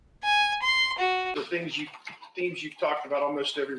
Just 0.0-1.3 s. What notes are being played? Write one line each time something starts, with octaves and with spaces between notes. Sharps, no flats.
G#5
C6
F#4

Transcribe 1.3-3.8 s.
the things you themes you've talked about almost every